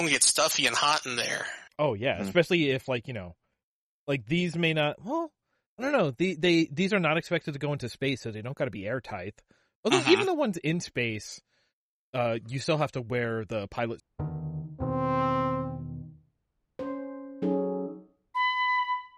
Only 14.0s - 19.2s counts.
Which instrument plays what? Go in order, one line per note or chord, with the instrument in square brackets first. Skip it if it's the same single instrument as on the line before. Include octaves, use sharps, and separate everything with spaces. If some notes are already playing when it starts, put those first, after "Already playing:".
[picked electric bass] E2 D3 D#3
[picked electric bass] E2 B2 D#3 [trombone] C4
[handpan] C#4 C5
F#3 C#4 D#4 G#4 A4
[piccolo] B5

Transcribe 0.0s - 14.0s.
to get stuffy and hot in there. Oh yeah, Mhm. especially if like, you know, like these may not well, I don't know. The, they these are not expected to go into space, so they don't got to be airtight. Although Mhm. even the ones in space, uh, you still have to wear the pilot